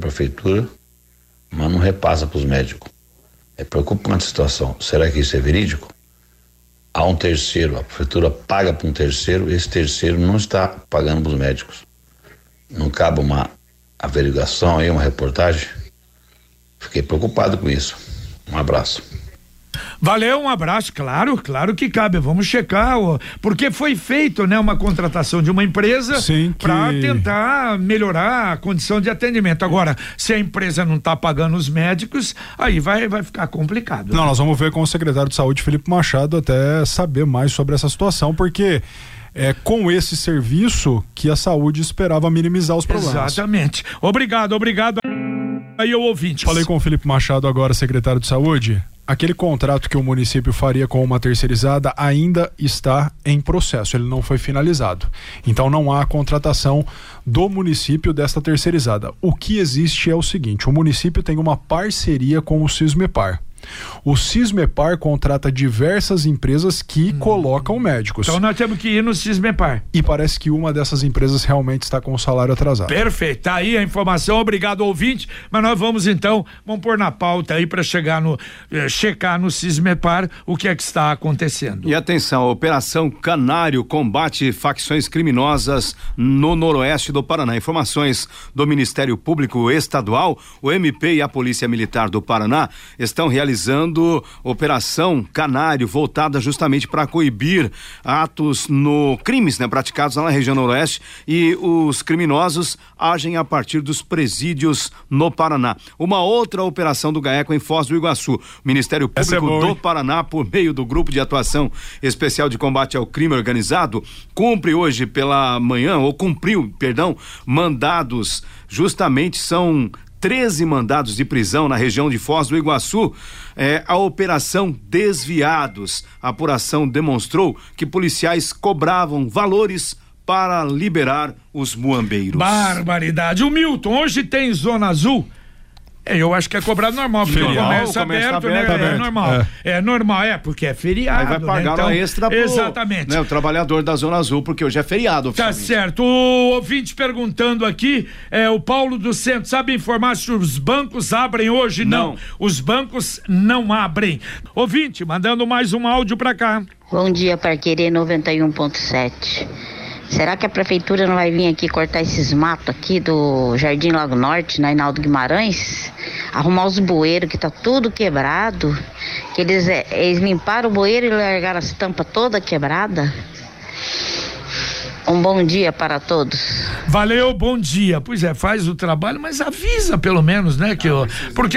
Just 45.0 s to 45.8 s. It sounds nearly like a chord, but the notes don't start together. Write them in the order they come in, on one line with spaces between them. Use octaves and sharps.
C4 G#3 A3 C3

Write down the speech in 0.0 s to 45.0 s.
prefeitura mas não repassa para os médicos. É preocupante a situação. Será que isso é verídico? Há um terceiro, a prefeitura paga para um terceiro, esse terceiro não está pagando para os médicos. Não cabe uma averiguação aí, uma reportagem? Fiquei preocupado com isso. Um abraço. Valeu, um abraço, claro, claro que cabe. Vamos checar, ó, porque foi feito, né, uma contratação de uma empresa para que... tentar melhorar a condição de atendimento. Agora, se a empresa não está pagando os médicos, aí vai, vai ficar complicado. Não, né? nós vamos ver com o secretário de saúde, Felipe Machado, até saber mais sobre essa situação, porque é com esse serviço que a saúde esperava minimizar os problemas. Exatamente. Obrigado, obrigado